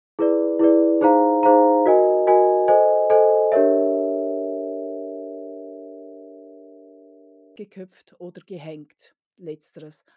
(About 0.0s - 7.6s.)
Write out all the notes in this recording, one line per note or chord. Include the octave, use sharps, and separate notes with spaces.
E4 G#4 B4 D5
E4 G#4 B4 D5
D#4 G#4 C5 F5 A#5
D#4 G#4 C5 F5 A#5
F#4 A#4 D#5 G#5
F#4 A#4 D#5 G#5
A4 C5 D#5 G#5
A4 C5 D#5 G#5
D4 G4 A#4 C#5 E5